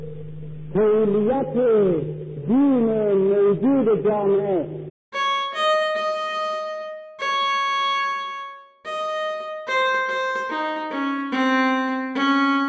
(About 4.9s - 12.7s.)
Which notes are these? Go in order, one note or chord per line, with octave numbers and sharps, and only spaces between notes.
C#5
D#5
D#5
C#5
D#5
C5
C5
D#4
C#4
C4
C#4